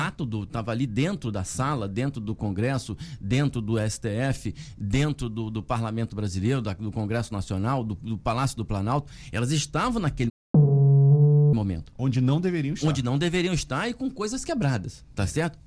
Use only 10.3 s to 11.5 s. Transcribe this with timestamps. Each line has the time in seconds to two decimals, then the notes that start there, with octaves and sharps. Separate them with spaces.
10.54 D3
10.64 C#3
11.10 D3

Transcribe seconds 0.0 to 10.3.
ato do, estava ali dentro da sala, dentro do Congresso, dentro do STF, dentro do, do Parlamento Brasileiro, da, do Congresso Nacional, do, do Palácio do Planalto, elas estavam naquele